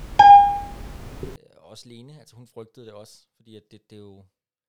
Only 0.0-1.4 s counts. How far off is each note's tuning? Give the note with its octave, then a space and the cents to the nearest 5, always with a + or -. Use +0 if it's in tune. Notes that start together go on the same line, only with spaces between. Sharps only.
G#5 -45